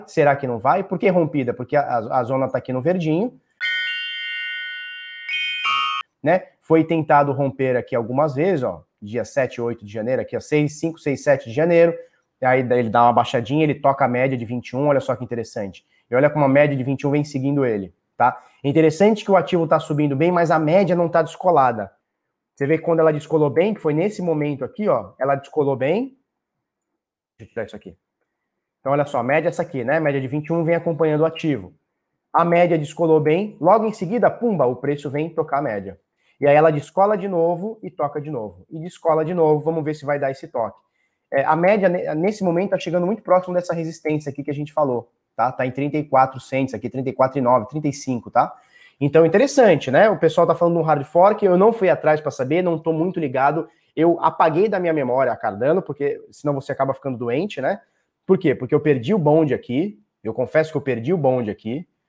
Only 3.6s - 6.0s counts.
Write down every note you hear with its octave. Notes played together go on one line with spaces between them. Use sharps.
F#6 A#6 C7 C#7 G7
F7
C#7 D#7 G7
C#6 D#6 E6 C#7 D7 F7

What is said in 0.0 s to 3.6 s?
Será que não vai? Por que rompida? Porque a, a zona está aqui no verdinho,